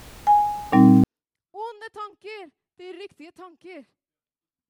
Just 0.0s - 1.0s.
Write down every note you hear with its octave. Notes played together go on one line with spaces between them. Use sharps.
G#5
A#2 G3 C4 D#4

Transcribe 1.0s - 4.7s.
Onde tanker til riktige tanker